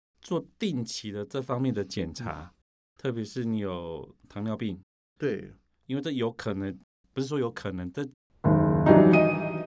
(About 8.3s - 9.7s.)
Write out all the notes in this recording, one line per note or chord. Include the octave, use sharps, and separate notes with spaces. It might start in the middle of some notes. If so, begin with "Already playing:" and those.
F#1 D#2
E3 F#3 G3 D4 D#4
D#5 D#7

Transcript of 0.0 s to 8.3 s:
做定期的这方面的检查，特别是你有糖尿病，对，因为这有可能不是说有可能，这